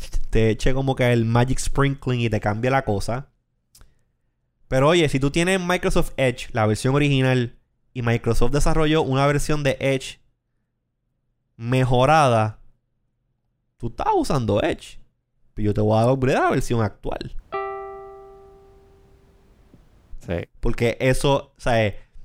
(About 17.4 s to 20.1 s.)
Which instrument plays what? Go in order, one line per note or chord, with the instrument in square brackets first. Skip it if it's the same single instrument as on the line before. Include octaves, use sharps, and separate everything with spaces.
[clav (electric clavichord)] G4 E5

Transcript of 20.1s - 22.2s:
Sí. Porque eso, o sea, eh,